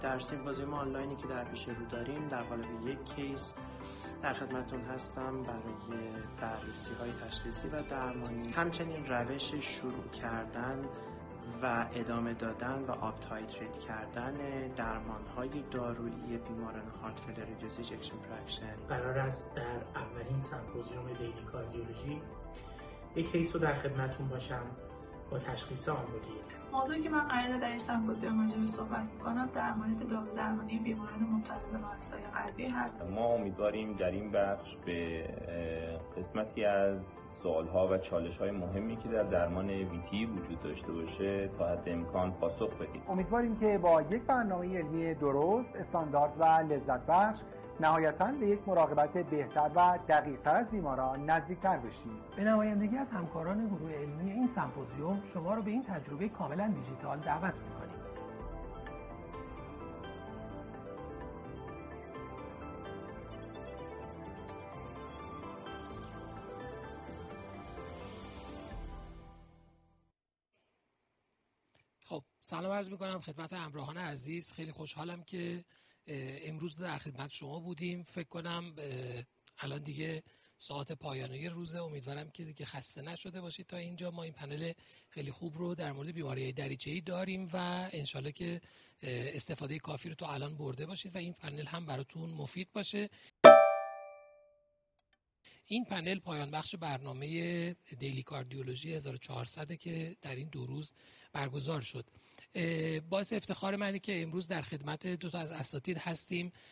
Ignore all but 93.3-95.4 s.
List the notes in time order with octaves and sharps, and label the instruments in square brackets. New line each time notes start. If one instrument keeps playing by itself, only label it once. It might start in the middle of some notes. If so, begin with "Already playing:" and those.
[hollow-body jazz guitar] D5 G5 [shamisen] E5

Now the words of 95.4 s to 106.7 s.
این پنل پایان بخش برنامه دیلی کاردیولوژی 1400 که در این دو روز برگزار شد. باعث افتخار منه که امروز در خدمت دو تا از اساتید هستیم.